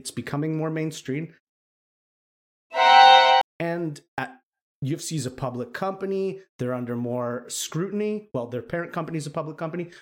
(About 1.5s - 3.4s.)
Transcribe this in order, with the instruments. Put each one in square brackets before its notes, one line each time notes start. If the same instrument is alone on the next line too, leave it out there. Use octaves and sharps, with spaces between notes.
[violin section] C5 E5 F#5 G5 A#5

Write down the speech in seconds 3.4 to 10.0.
And at, UFC is a public company. They're under more scrutiny. Well, their parent company is a public company.